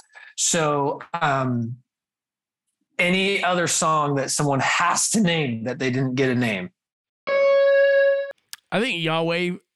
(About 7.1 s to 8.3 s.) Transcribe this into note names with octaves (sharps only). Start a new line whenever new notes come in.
C#5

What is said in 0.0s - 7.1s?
So, um, any other song that someone has to name that they didn't get a name?